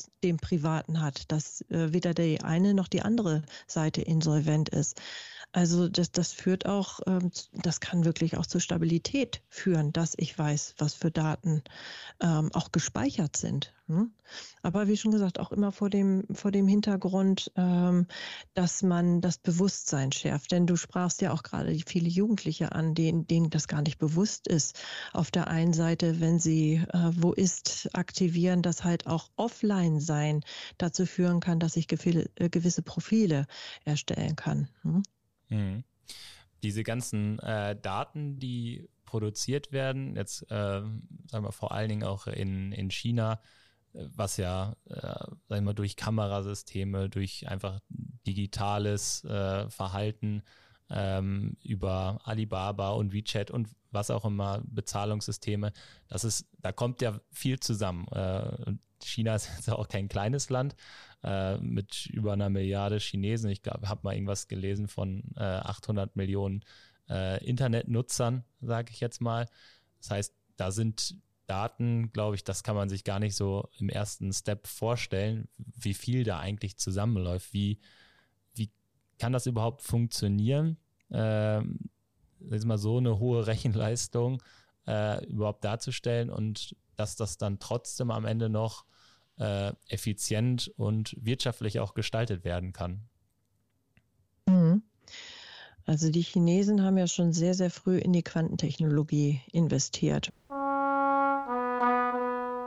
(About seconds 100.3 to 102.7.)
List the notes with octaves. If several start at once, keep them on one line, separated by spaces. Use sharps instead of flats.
C#4
B3
B3
B3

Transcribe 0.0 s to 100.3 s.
dem Privaten hat, dass äh, weder die eine noch die andere Seite insolvent ist. Also das, das führt auch, ähm, das kann wirklich auch zur Stabilität führen, dass ich weiß, was für Daten ähm, auch gespeichert sind. Hm? Aber wie schon gesagt, auch immer vor dem, vor dem Hintergrund, ähm, dass man das Bewusstsein schärft. Denn du sprachst ja auch gerade viele Jugendliche an, denen, denen das gar nicht bewusst ist. Auf der einen Seite, wenn sie äh, wo ist aktivieren, dass halt auch offline sein dazu führen kann, dass ich gefehle, äh, gewisse Profile erstellen kann. Hm? Mhm. Diese ganzen äh, Daten, die produziert werden, jetzt äh, sagen wir vor allen Dingen auch in, in China, was ja, äh, sagen wir mal, durch Kamerasysteme, durch einfach digitales äh, Verhalten ähm, über Alibaba und WeChat und was auch immer, Bezahlungssysteme. Das ist, da kommt ja viel zusammen. Äh, China ist jetzt auch kein kleines Land äh, mit über einer Milliarde Chinesen. Ich habe mal irgendwas gelesen von äh, 800 Millionen äh, Internetnutzern, sage ich jetzt mal. Das heißt, da sind Daten, glaube ich, das kann man sich gar nicht so im ersten Step vorstellen, wie viel da eigentlich zusammenläuft, wie, wie kann das überhaupt funktionieren, ähm, jetzt mal so eine hohe Rechenleistung äh, überhaupt darzustellen und dass das dann trotzdem am Ende noch äh, effizient und wirtschaftlich auch gestaltet werden kann. Mhm. Also die Chinesen haben ja schon sehr, sehr früh in die Quantentechnologie investiert.